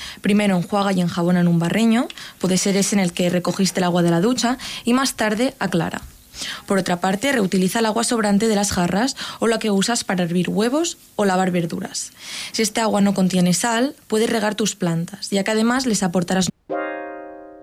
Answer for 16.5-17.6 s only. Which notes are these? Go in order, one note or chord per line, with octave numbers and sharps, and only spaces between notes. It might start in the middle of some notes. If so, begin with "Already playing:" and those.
D#4 G4 C5 C#5 D#5 F5